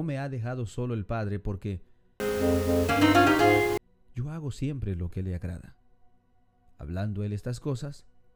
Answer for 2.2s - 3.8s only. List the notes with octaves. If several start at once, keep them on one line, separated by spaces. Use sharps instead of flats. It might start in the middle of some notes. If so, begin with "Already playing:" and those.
Already playing: G#3 C4
F2
F2
G2 A#3 C#4
C4 D#4
C#4 F4
D#4 G4
G#2 F4 G#4